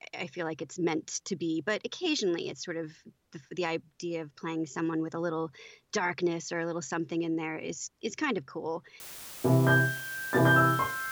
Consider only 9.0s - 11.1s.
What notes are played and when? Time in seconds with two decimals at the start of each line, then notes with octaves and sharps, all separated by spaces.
9.44 C3 E3
9.67 G6
10.33 C3 E3 A6
10.45 G6
10.56 E6
10.79 C6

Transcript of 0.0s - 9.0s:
I feel like it's meant to be, but occasionally it's sort of the, the, idea of playing someone with a little darkness or a little something in there is is kind of cool.